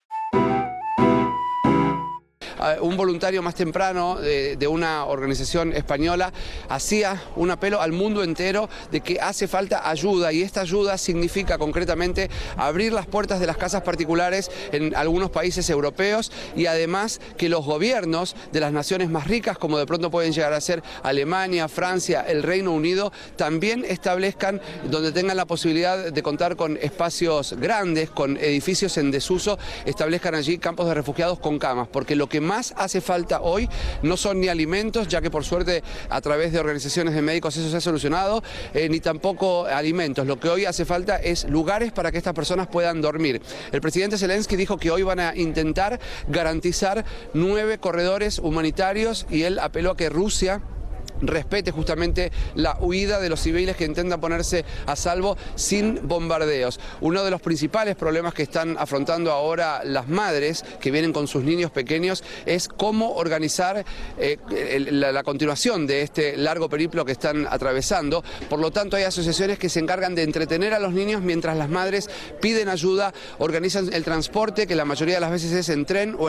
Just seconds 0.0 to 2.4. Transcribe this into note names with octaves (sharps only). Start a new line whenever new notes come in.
A5
C#2 B2 G3 B3 E4 B5
G5
F#5
A5
C#2 B2 G3 B3 E4 B5
C#2 C#3 E3 G3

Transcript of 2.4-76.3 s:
eh, un voluntario más temprano de, de una organización española hacía un apelo al mundo entero de que hace falta ayuda y esta ayuda significa concretamente abrir las puertas de las casas particulares en algunos países europeos y además que los gobiernos de las naciones más ricas, como de pronto pueden llegar a ser Alemania, Francia, el Reino Unido, también establezcan donde tengan la posibilidad de contar con espacios grandes, con edificios en desuso, establezcan allí campos de refugiados con camas, porque lo que más hace falta hoy no son ni alimentos, ya que por suerte a través de organizaciones de médicos eso se ha solucionado, eh, ni tampoco alimentos lo que hoy hace falta es lugares para que estas personas puedan dormir. El presidente Zelensky dijo que hoy van a intentar garantizar nueve corredores humanitarios y él apeló a que Rusia respete justamente la huida de los civiles que intentan ponerse a salvo sin bombardeos. Uno de los principales problemas que están afrontando ahora las madres que vienen con sus niños pequeños es cómo organizar eh, la, la continuación de este largo periplo que están atravesando. Por lo tanto, hay asociaciones que se encargan de entretener a los niños mientras las madres piden ayuda, organizan el transporte, que la mayoría de las veces es en tren o